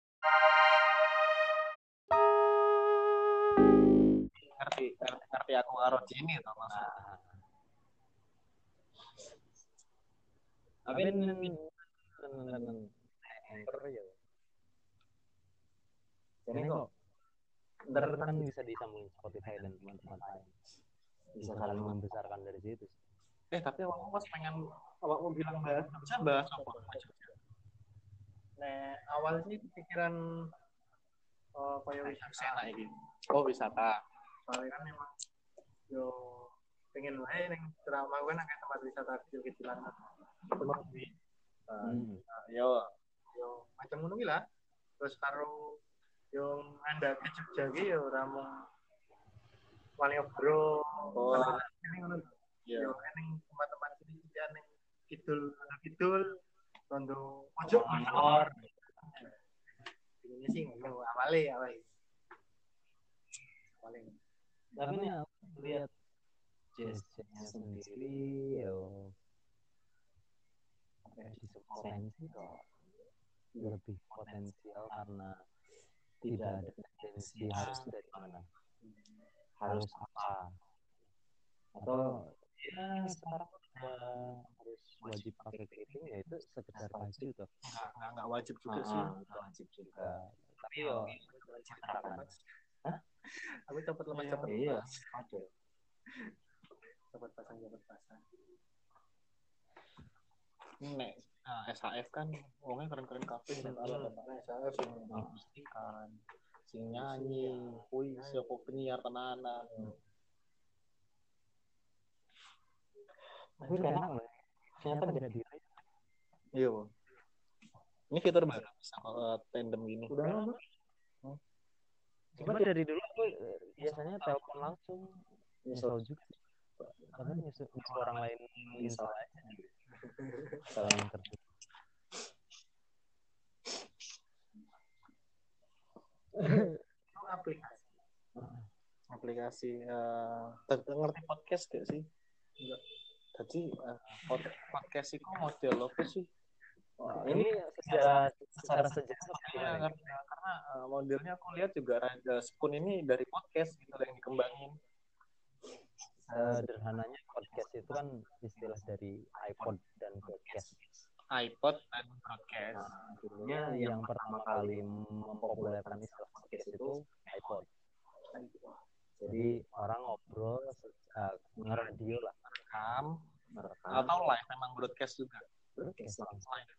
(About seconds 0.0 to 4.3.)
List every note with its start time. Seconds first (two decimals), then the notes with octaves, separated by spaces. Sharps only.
0.22 D#5 G5 A#5 C6 F6
0.83 D#5
2.11 G#4 E5 A#5 D#6
3.57 G#1 G4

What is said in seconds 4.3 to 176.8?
ngerti ngerti, aku karo Jenny tau maksud Nah. tapi ya. Ini kok ntar kan bisa disambung Spotify dan teman-teman lain bisa saling membesarkan dari situ eh tapi awakmu pas pengen awakmu bilang bahas bisa bahas apa Nah, awal sih pikiran oh, koyo wisata. Sena ini oh wisata Soalnya kan memang yo pengen wae ning drama gue nang tempat wisata kecil-kecilan. bener sih Hmm. yo Yo macam ngono lah. Terus karo yo anda ke Jogja ki yo ora mung Malioboro oh. Iya. Yeah. ning teman-teman sini juga ning kidul kidul. Rondo pojok. Motor. ini sih ngono awale awale. Awale. Tapi nih lihat gesturnya sendiri yo. Ya, potensi kok. lebih potensial karena tidak ada tendensi harus dari mana harus apa atau ya sekarang udah harus wajib pakai keriting ya itu sekedar baju tuh nggak nggak- wajib juga sih. Nggak wajib juga. Tapi yo menciptakan aku cepet lemas. Iya. cepet iya. Ada cepet pasang cepet pasang. Nek nah, SHF kan wongnya keren-keren kafe dan ada SHF sing musikan sing nyanyi. kui siapa penyiar tenanan. Tapi enak loh ternyata beda diri. Iya Bang. ini fitur baru bisa eh, tandem gini. Udah lama cuma dari dulu aku eh, biasanya telepon langsung. Nyesel. Juga. Karena nyusul orang lain install aja. Kalau yang itu aplikasi. Aplikasi eh ter- ngerti podcast gak sih? Enggak. Jadi pod- podcast itu model apa sih? Ini secara secara sejarah Ya, karena, karena eh, modelnya aku lihat juga Raja Spoon ini dari podcast gitu yang dikembangin. Sederhananya podcast itu kan istilah dari iPod dan podcast iPod dan podcast dulunya yang pertama kali mempopulerkan istilah podcast itu iPod. Jadi orang ngobrol uh, ngeradio lah. Rekam merekam atau live memang broadcast juga. Broadcast langsung.